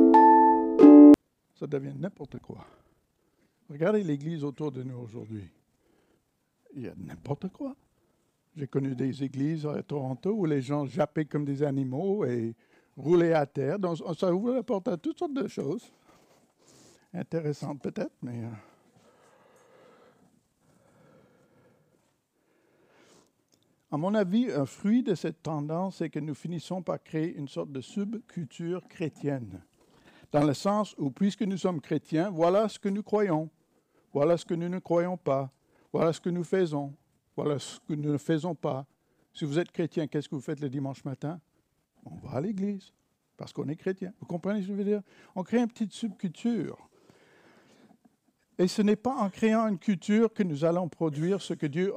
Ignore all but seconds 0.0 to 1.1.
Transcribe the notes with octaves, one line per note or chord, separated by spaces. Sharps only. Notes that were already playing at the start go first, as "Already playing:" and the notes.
Already playing: C4 E4 A4
A5
D4 F#4 A4